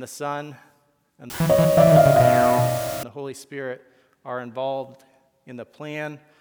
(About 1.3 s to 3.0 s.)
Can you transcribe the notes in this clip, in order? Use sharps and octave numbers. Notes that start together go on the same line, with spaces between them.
E3
C#5 D#5
E3
E3 D5 E5
E3
D#3
D#5 F5
C#3
B2 D#5 F5